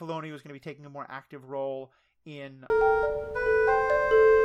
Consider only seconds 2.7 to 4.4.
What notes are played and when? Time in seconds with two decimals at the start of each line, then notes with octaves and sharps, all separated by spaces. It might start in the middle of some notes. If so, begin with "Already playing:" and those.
Already playing: A4 A#4
2.81 G5
3.03 D5
3.24 A4
3.35 B4
3.46 A4
3.67 C5 G5
3.90 D5
4.11 A4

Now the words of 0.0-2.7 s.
Filoni was going to be taking a more active role in,